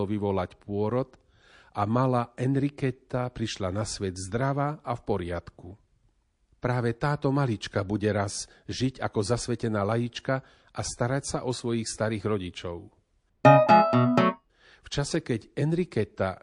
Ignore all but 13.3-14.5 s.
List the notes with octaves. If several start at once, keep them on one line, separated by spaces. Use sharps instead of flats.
C#3 D#5
F3 G#3 E5
B2
F#3 A3